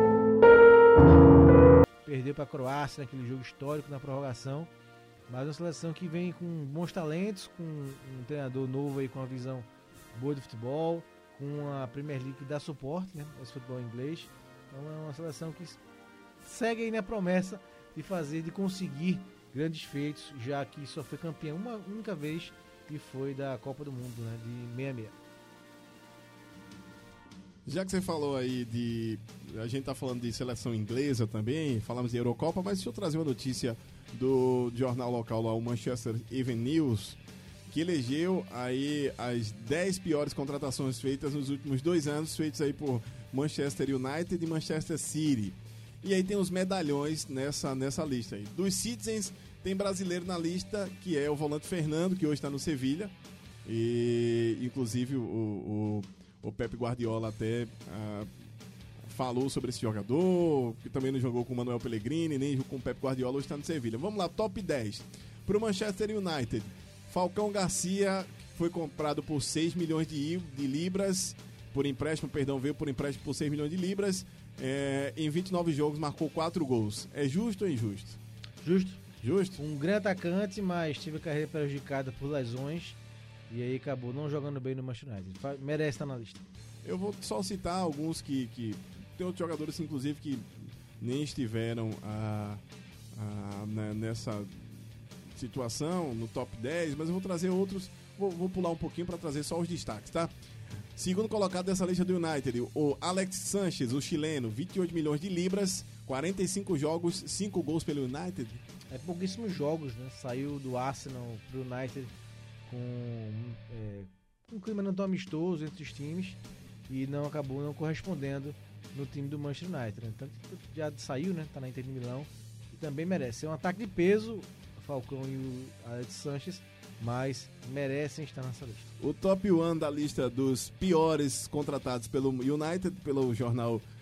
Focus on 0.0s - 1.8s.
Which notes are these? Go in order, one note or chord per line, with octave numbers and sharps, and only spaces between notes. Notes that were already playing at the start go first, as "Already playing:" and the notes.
Already playing: A2 E3 A3 C4 A4
A#4
E1 E2 C#3
B4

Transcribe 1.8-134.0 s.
perdeu para a Croácia naquele jogo histórico na prorrogação. Mas uma seleção que vem com bons talentos, com um treinador novo aí com uma visão boa do futebol, com a Premier League que dá suporte, né? Esse futebol inglês. Então é uma seleção que segue aí na promessa de fazer, de conseguir grandes feitos, já que só foi campeão uma única vez e foi da Copa do Mundo, né? De 66. Já que você falou aí de. A gente tá falando de seleção inglesa também, falamos de Eurocopa, mas deixa eu trazer uma notícia do jornal local lá, o Manchester Evening News, que elegeu aí as 10 piores contratações feitas nos últimos dois anos, feitos aí por Manchester United e Manchester City. E aí tem os medalhões nessa, nessa lista aí. Dos Citizens, tem brasileiro na lista, que é o volante Fernando, que hoje está no Sevilha. E inclusive o, o, o Pepe Guardiola até ah, falou sobre esse jogador, que também não jogou com o Manuel Pellegrini, nem com o Pepe Guardiola, hoje está no Sevilha. Vamos lá, top 10. Para o Manchester United, Falcão Garcia foi comprado por 6 milhões de, de libras, por empréstimo, perdão, veio por empréstimo por 6 milhões de libras. É, em 29 jogos marcou 4 gols. É justo ou injusto? Justo. Justo? Um grande atacante, mas teve a carreira prejudicada por lesões e aí acabou não jogando bem no Manchester United. Merece estar na lista. Eu vou só citar alguns que, que tem outros jogadores, inclusive, que nem estiveram ah, ah, né, nessa situação, no top 10, mas eu vou trazer outros. Vou, vou pular um pouquinho para trazer só os destaques, tá? Segundo colocado dessa lista do United, o Alex Sanchez, o chileno, 28 milhões de libras, 45 jogos, 5 gols pelo United. É pouquíssimos jogos, né? Saiu do Arsenal pro United com é, um clima não tão amistoso entre os times e não acabou não correspondendo no time do Manchester United. Né? Que já saiu, né? Tá na Inter de Milão e também merece. É um ataque de peso, Falcão e o Alex Sanchez, mas merecem estar nessa lista. O top 1 da lista dos piores contratados pelo United, pelo jornal